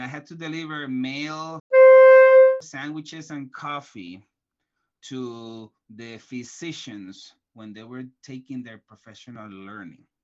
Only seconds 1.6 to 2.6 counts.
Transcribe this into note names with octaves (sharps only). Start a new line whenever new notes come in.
C5